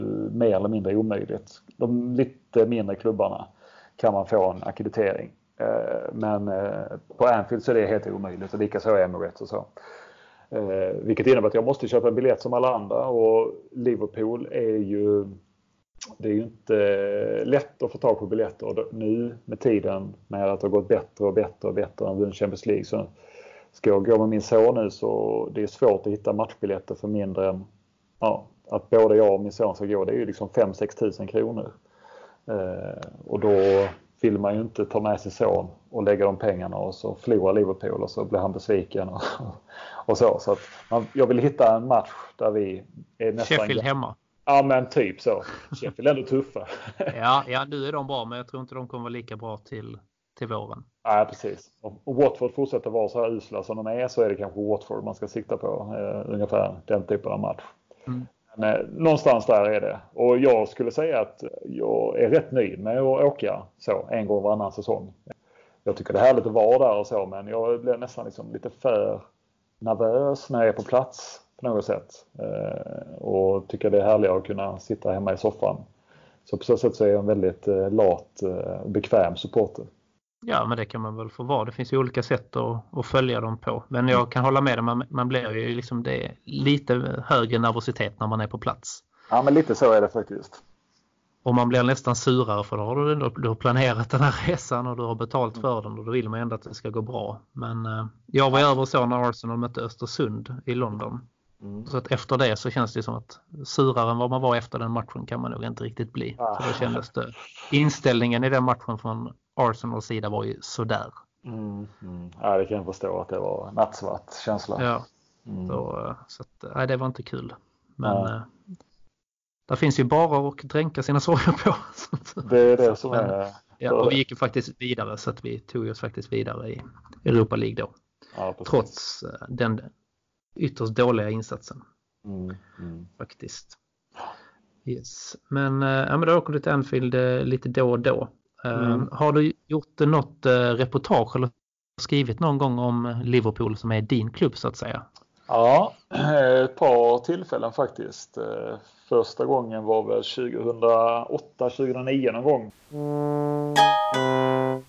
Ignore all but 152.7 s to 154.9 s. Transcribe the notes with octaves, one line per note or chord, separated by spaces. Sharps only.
D3
D#5 G#5 A#5
C3 B4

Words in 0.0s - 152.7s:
mer eller mindre omöjligt. De lite mindre klubbarna kan man få en akkreditering. Eh, men eh, på Anfield så är det helt omöjligt och likaså Emirates och så. Eh, vilket innebär att jag måste köpa en biljett som alla andra och Liverpool är ju det är ju inte lätt att få tag på biljetter. Och nu med tiden med att det har gått bättre och bättre och bättre än Champions League så ska jag gå med min son nu så det är svårt att hitta matchbiljetter för mindre än ja, att både jag och min son ska gå. Det är ju liksom 5-6 tusen kronor. Eh, och då vill man ju inte ta med sin son och lägga de pengarna och så förlorar Liverpool och så blir han besviken och, och så. Så man, jag vill hitta en match där vi är nästan... Sheffield hemma. Ja men typ så. Sheffield är ändå tuffa. ja, ja, nu är de bra men jag tror inte de kommer vara lika bra till, till våren. Ja precis. Och, och Watford fortsätter vara så här usla som de är så är det kanske Watford man ska sikta på. Eh, ungefär den typen av match. Mm. Men, eh, någonstans där är det. Och jag skulle säga att jag är rätt nöjd med att åka så en gång varannan säsong. Jag tycker det är härligt att vara där och så men jag blir nästan liksom lite för nervös när jag är på plats på något sätt. Eh, och tycker det är härligare att kunna sitta hemma i soffan. Så på så sätt så är jag en väldigt eh, lat eh, och bekväm supporter. Ja, men det kan man väl få vara. Det finns ju olika sätt att, att följa dem på. Men jag kan hålla med dig, man, man blir ju liksom det lite högre nervositet när man är på plats. Ja, men lite så är det faktiskt. Och man blir nästan surare för då har du, du har planerat den här resan och du har betalt för den och då vill man ändå att det ska gå bra. Men eh, jag var över så när Arsenal mötte Östersund i London. Mm. Så att efter det så känns det som att surare än vad man var efter den matchen kan man nog inte riktigt bli. Ah. Så då kändes det. Inställningen i den matchen från Arsenals sida var ju sådär. Mm, mm. Ja, det kan jag förstå att det var nattsvart känsla. Ja, mm. då, så att, nej, det var inte kul. Men ja. äh, där finns ju bara att dränka sina sorger på. Det är det som Men, är... Ja, och vi gick ju faktiskt vidare så att vi tog oss faktiskt vidare i Europa League då. Ja, Trots den ytterst dåliga insatsen. Mm, mm. Faktiskt. Yes. Men, ja, men då åker du till Anfield lite då och då. Mm. Ehm, har du gjort något eh, reportage eller skrivit någon gång om Liverpool som är din klubb så att säga? Ja, ett par tillfällen faktiskt. Eh, första gången var väl 2008-2009 någon gång.